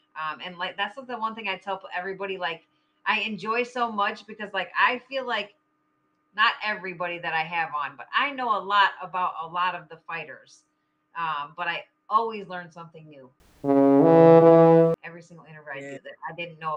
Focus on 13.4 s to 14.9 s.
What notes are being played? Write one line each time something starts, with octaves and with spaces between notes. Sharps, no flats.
C#3
E3
E3